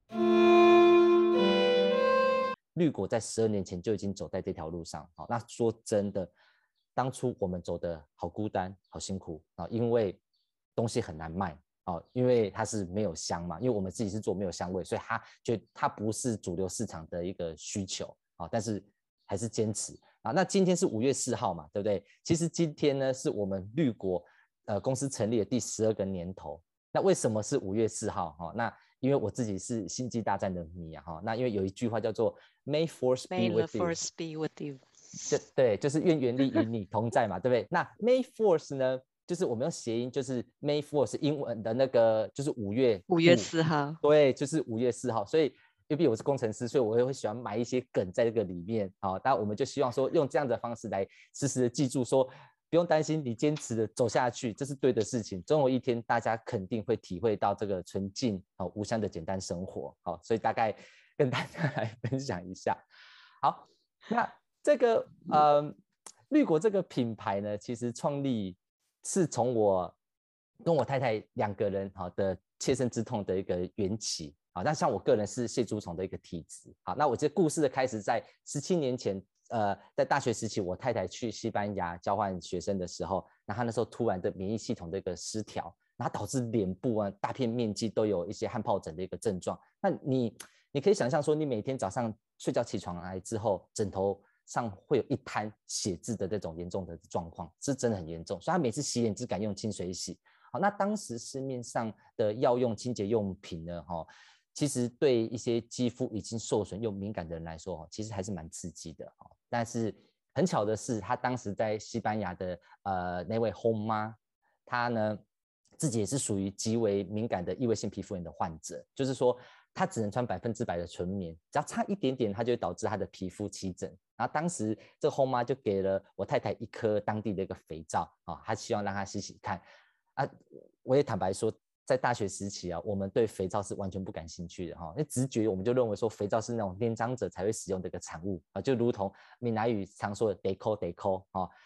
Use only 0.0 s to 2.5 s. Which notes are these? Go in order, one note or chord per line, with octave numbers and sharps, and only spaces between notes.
A3 F4
G3 B4
C5